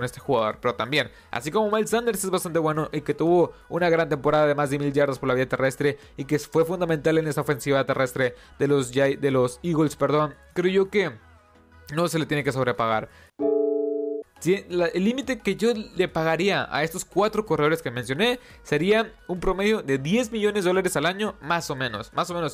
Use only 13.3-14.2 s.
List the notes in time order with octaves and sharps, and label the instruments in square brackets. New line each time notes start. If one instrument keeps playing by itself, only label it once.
[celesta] D4 G#4 A4 E5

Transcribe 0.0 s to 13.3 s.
en este jugador. Pero también, así como Miles Sanders es bastante bueno y que tuvo una gran temporada de más de mil yardas por la vía terrestre y que fue fundamental en esa ofensiva terrestre de los, de los Eagles, perdón, creo yo que no se le tiene que sobrepagar.